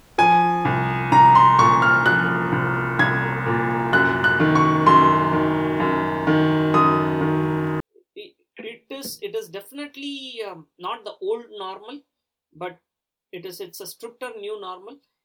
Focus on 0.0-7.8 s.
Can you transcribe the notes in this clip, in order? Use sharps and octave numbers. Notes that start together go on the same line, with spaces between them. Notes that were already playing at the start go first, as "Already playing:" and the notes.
F3 G#5
C2
C2 A#5
C6
A#2 C#6
F6
F3 F#6
C2
C2 G#6
A#2
F#2 F#6
F#6
D#3
C#6
F#2 C6
D#3
F#2
D#3
F#2 D#6
D#3